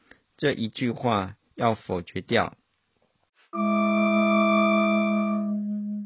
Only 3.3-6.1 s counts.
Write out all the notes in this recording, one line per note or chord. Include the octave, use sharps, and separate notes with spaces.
G#3 E4 D6